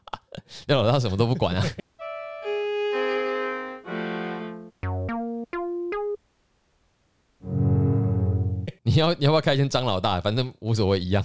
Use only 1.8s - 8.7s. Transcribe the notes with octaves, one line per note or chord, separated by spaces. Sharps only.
D5 E5
G#4
G#2 A#3 C4
F3 G3 A3 F#4
F#2
A#3
F4
G#4
F#2 A2 C#3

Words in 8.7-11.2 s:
你要你要不要开一间张老大？反正无所谓，一样。